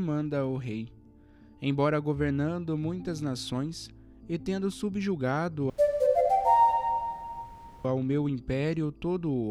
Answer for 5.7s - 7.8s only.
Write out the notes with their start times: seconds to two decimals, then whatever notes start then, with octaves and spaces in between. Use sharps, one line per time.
5.79 D5
6.01 C5
6.15 F5
6.30 G5
6.45 A#5